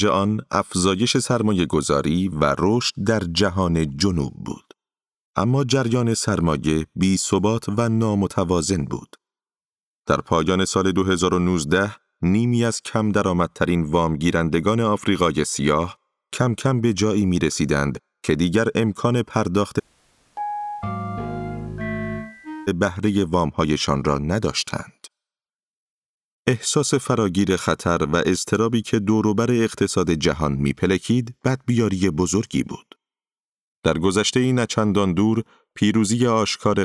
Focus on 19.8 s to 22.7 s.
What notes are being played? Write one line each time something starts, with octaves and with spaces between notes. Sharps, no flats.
G#5
G#2 F#3 F5 D6
G#1 A#3 G#4
A3 G6 B6
D#4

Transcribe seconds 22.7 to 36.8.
بهره وامهایشان را نداشتند. احساس فراگیر خطر و اضطرابی که دوروبر اقتصاد جهان میپلکید بدبیاری بزرگی بود. در گذشته این نچندان دور، پیروزی آشکار